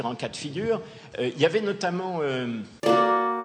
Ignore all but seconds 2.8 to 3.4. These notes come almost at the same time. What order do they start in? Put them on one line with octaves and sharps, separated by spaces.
D5 A#3 F#4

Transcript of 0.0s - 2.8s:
cas de figure. il y avait notamment